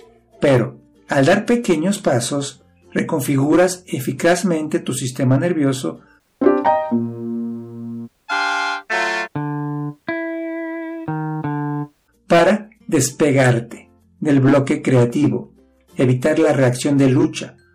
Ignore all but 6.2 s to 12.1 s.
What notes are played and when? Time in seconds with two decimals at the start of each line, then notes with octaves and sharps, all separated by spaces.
6.41 C4 D4 G4
6.65 D#5 G5 A#5
6.91 A#2
8.30 D4 G4 F5 G5 G#5 C6
8.90 F#3 A3 F4
9.36 D3
10.09 E4
11.08 D#3
11.44 D3